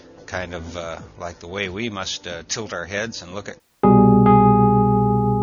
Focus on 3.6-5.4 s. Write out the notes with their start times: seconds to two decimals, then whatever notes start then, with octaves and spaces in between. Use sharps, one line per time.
3.83 C2 B2 G3 G#4
4.26 G#4